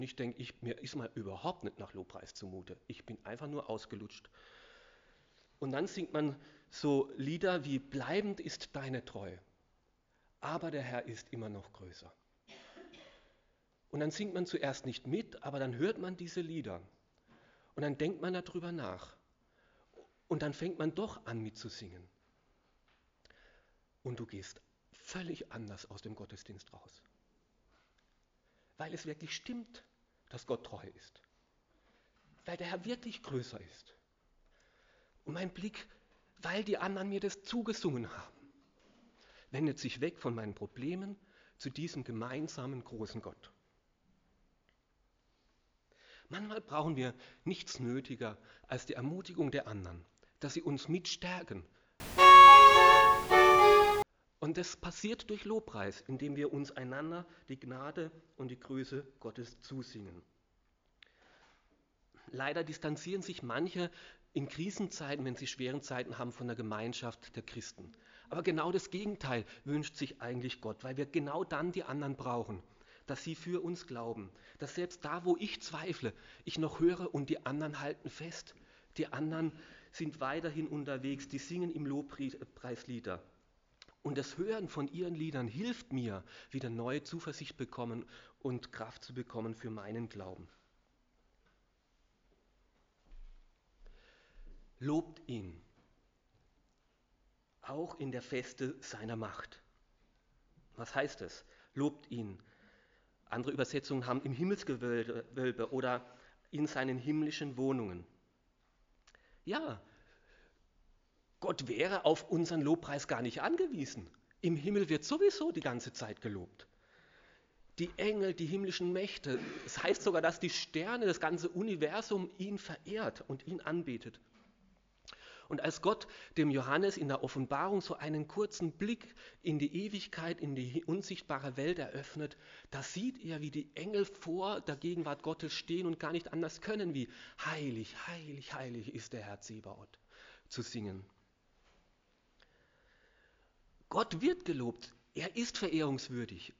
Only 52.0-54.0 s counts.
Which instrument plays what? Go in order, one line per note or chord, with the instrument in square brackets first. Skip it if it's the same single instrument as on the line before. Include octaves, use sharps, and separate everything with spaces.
[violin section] F#4 [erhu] C#5
[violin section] G#4
F#4 A4
[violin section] F#4 A4 [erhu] D5
[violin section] G#4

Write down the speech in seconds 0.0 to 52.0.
ich denke, ich, mir ist mal überhaupt nicht nach Lobpreis zumute. Ich bin einfach nur ausgelutscht. Und dann singt man so Lieder wie Bleibend ist deine Treue, aber der Herr ist immer noch größer. Und dann singt man zuerst nicht mit, aber dann hört man diese Lieder. Und dann denkt man darüber nach. Und dann fängt man doch an mitzusingen. Und du gehst völlig anders aus dem Gottesdienst raus. Weil es wirklich stimmt, dass Gott treu ist. Weil der Herr wirklich größer ist. Und mein Blick, weil die anderen mir das zugesungen haben, wendet sich weg von meinen Problemen zu diesem gemeinsamen großen Gott. Manchmal brauchen wir nichts nötiger als die Ermutigung der anderen, dass sie uns mitstärken.